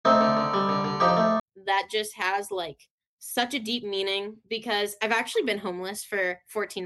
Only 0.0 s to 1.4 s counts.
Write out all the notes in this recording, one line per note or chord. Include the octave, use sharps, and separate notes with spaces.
A3 C4 D#4
D3
D3
G3
D3
D3
F3 D#4 G4
A3